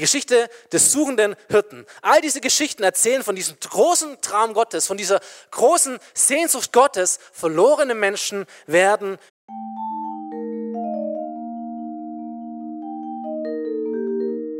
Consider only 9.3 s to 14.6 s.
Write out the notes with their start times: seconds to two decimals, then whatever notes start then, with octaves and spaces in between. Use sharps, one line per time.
9.48 A3 G5
9.69 A3
9.77 A5
9.90 D#4
10.04 G5
10.12 D#4
10.31 A3 A#4
10.53 A3
10.74 D#4 F5
10.84 D#5
10.94 D#4 D5
11.03 D#5
11.15 A#3 F5
11.36 A#3
11.56 D#4
11.78 D#4
11.99 A#3
12.19 A#3
12.41 D#4
12.61 D#4
12.82 A#3 G5
13.03 A#3 G5
13.24 D#4 D#5
13.45 D#4 A#4
13.65 A#3 A4
13.85 A#3
13.94 G4
14.07 D#4 G4
14.20 A#4
14.28 D#4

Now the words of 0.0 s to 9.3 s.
Geschichte des suchenden Hirten. All diese Geschichten erzählen von diesem großen Traum Gottes, von dieser großen Sehnsucht Gottes. Verlorene Menschen werden